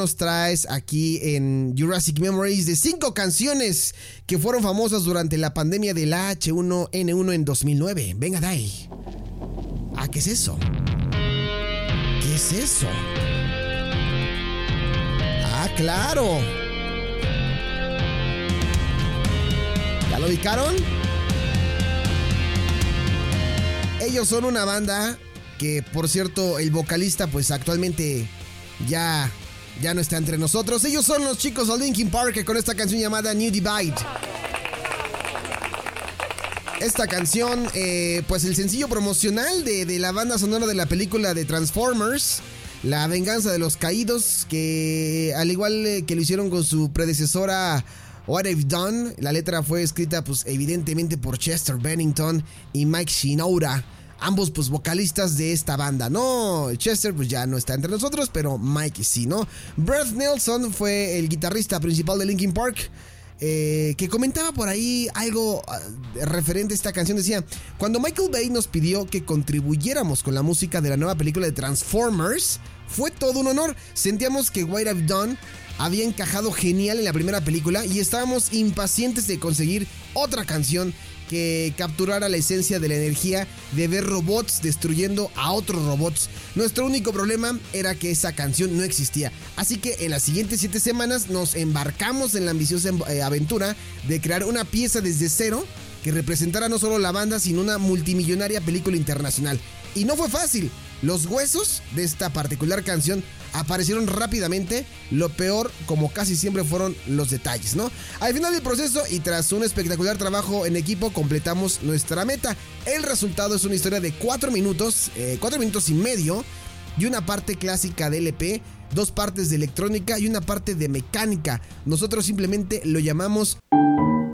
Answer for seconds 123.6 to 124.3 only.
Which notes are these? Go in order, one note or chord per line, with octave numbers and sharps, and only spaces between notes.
D3 G5
D#2 B5